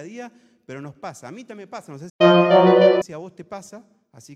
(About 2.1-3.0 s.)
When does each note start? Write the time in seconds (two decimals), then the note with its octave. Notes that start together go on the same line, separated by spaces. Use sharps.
2.21 F3 D#5
2.51 F#3 D5
2.66 B4
2.81 D5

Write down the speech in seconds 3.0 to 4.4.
si a vos te pasa, así